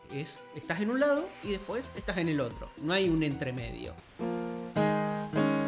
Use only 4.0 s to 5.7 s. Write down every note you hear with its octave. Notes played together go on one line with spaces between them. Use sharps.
F3 A#3 F4
D#3 G#3 D#4 G#4
D#3 G#3 C#4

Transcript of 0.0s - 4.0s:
Es, estás en un lado y después estás en el otro. No hay un entremedio.